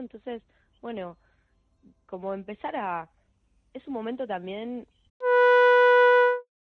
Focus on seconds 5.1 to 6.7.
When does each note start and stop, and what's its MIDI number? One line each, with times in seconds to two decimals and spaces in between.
5.23 6.37 71